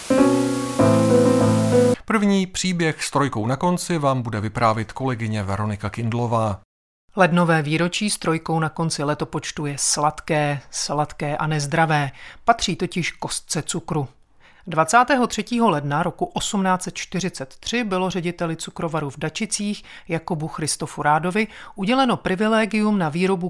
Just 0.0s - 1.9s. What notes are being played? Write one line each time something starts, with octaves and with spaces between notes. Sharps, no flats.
C4
B2 C#4
A2 E3 C4
B3
C4
A2 E3
B3